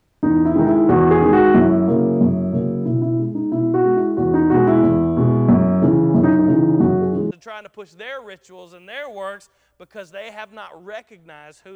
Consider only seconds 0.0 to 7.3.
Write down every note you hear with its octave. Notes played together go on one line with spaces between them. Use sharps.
E2 D#4
E4
D#3 G#3 D#4
E4
E2 F#4
G#4
D#3 G#3
F#4
F#2 E4
C#3 F#3 A#3
F#2
C#3 F#3 A#3
B2 E4
E4
G#3
D#4
B2 E4
F#4
G#3
E4
E2 F#4
D#4
B2 G#3 F#4
E4
E2
B2 G#3
F#2
C#3 E3
F#2 E4
D#4
D#4
C#3 E3
F#2 F#4
G#4
E3 G#3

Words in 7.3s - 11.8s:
and trying to push their rituals and their works because they have not recognized who